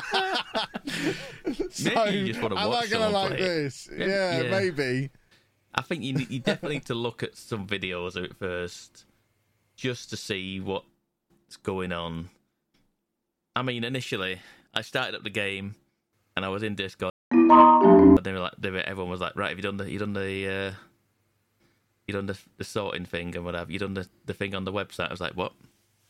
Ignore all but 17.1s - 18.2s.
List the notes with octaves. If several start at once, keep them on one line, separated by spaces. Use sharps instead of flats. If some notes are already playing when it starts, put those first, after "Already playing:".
B3 E4
D#5 A#5 C6 C#6 D#6
F#3 A#3 D4 G4
E2 C#4